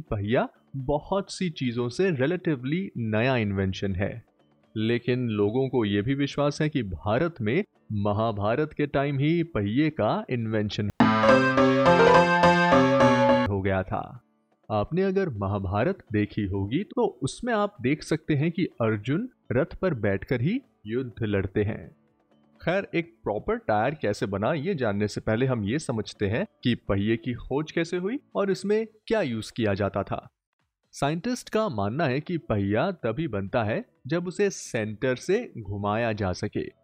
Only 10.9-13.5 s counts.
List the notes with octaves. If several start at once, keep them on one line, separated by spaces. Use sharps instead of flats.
A2
C#5
C3 C5
C3 C#5
F3 C5
A#4
B4
F3 C5
F3 C5
C3 C#5
B2 C#5
B2 C#5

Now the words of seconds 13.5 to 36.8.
हो गया था। आपने अगर महाभारत देखी होगी तो उसमें आप देख सकते हैं कि अर्जुन रथ पर बैठकर ही युद्ध लड़ते हैं। खैर, एक प्रॉपर टायर कैसे बना, ये जानने से पहले हम ये समझते हैं कि पहिए की खोज कैसे हुई और इसमें क्या यूज़ किया जाता था। साइंटिस्ट का मानना है कि पहिया तभी बनता है जब उसे सेंटर से घुमाया जा सके